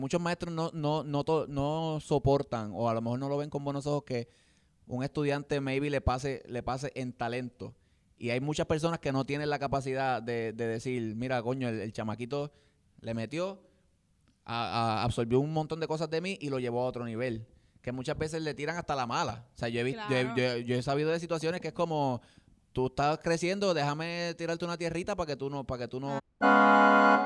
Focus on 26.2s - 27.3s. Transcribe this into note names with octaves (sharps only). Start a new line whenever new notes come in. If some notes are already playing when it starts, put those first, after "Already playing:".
G#3 B3 C#4 F5 F#6